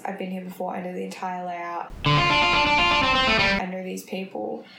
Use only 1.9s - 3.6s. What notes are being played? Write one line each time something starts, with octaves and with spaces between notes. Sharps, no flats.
D3
F4
D4
F4
D4
D4
F4
D4
C4
C4
A3
G3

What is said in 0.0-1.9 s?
I've been here before. I know the entire layout.